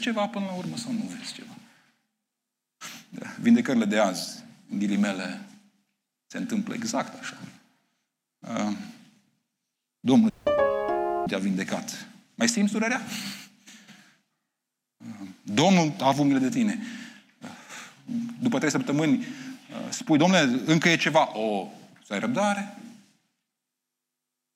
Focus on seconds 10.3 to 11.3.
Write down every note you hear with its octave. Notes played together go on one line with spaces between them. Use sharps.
D5
G#3 C#5
F4